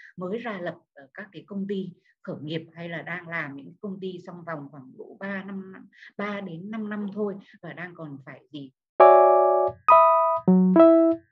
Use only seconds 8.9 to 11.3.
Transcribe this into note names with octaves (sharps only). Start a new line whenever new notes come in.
F#4 C#5 D5 E5 G#5 D6
E5 B5 D#6
F#3
E4 E5